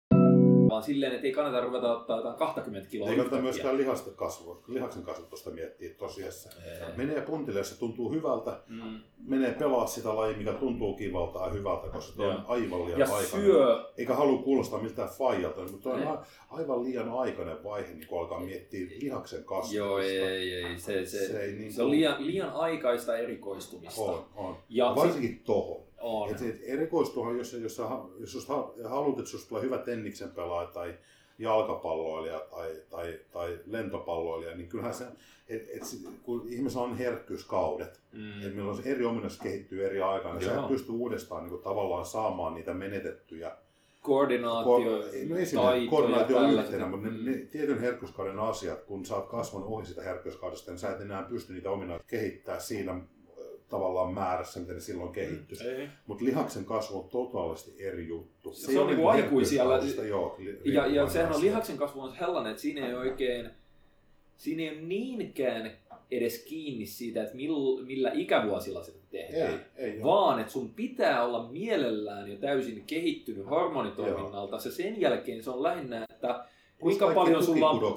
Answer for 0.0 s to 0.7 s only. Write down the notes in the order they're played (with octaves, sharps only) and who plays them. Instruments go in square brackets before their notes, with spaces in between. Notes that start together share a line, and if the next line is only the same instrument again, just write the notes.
[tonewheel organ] C#3 F#3 B3 E5